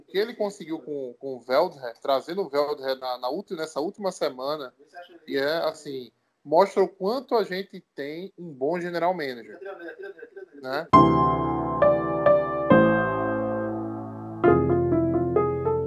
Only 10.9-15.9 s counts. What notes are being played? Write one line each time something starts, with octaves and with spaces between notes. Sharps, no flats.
D2 C3 E3 C6
D5
D5
A1 A2 E3 C5
F4
F1 F2 C3 E3 G#4
F4
E4
F4
G#4
A4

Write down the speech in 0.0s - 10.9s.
que ele conseguiu com, com o Veldher, trazendo o Veldher na, na nessa última semana, e é assim, mostra o quanto a gente tem um bom general manager. Né?